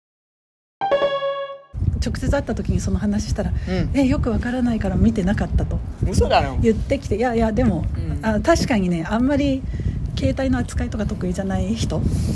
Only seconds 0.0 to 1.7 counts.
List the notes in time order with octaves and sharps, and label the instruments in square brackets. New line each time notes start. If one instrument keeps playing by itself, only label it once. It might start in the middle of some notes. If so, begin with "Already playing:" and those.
[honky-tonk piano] G5
C#5
C#5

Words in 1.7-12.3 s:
直接会った時にその話したらうん「えよくわからないから見てなかった」と。嘘だろ。言ってきていやいやでも、うん。あ確かにねあんまり携帯の扱いとか得意じゃない人。